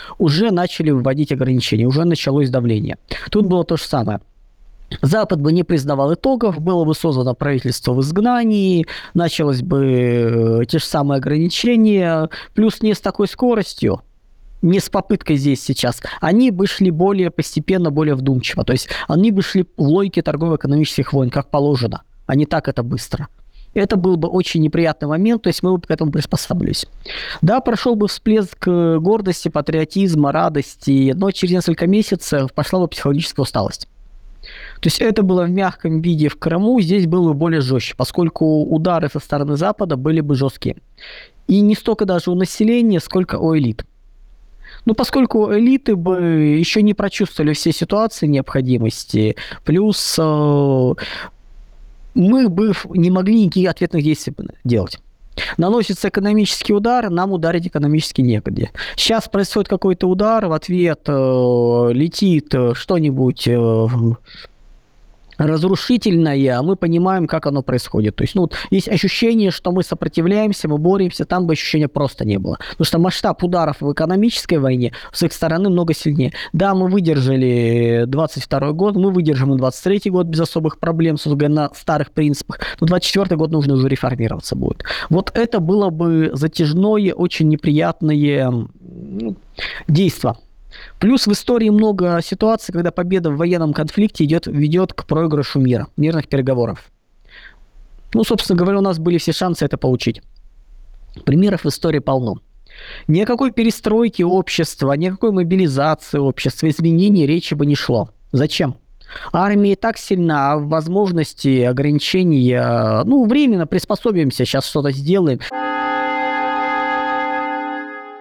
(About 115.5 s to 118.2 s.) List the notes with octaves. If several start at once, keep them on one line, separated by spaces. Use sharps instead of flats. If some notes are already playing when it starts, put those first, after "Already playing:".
C4 D4 G#4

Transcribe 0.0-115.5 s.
Уже начали вводить ограничения, уже началось давление. Тут было то же самое. Запад бы не признавал итогов, было бы создано правительство в изгнании, началось бы э, те же самые ограничения, плюс не с такой скоростью, не с попыткой здесь сейчас, они бы шли более постепенно, более вдумчиво. То есть они бы шли в логике торгово-экономических войн, как положено, а не так это быстро. Это был бы очень неприятный момент, то есть мы бы к этому приспосабливались. Да, прошел бы всплеск э, гордости, патриотизма, радости, но через несколько месяцев пошла бы психологическая усталость. То есть это было в мягком виде в Крыму, здесь было бы более жестче, поскольку удары со стороны Запада были бы жесткие. И не столько даже у населения, сколько у элит. Ну, поскольку элиты бы еще не прочувствовали все ситуации необходимости, плюс э, мы бы не могли никаких ответных действий делать. Наносится экономический удар, нам ударить экономически негде. Сейчас происходит какой-то удар, в ответ э, летит э, что-нибудь э, разрушительное, а мы понимаем, как оно происходит. То есть, ну, вот есть ощущение, что мы сопротивляемся, мы боремся, там бы ощущения просто не было. Потому что масштаб ударов в экономической войне с их стороны много сильнее. Да, мы выдержали 22 год, мы выдержим и 23 год без особых проблем, на старых принципах, но 24 год нужно уже реформироваться будет. Вот это было бы затяжное, очень неприятное ну, действие Плюс в истории много ситуаций, когда победа в военном конфликте идет, ведет к проигрышу мира, мирных переговоров. Ну, собственно говоря, у нас были все шансы это получить. Примеров в истории полно. Никакой перестройки общества, никакой мобилизации общества, изменений речи бы не шло. Зачем? Армия и так сильна, а возможности, ограничения, ну, временно приспособимся, сейчас что-то сделаем.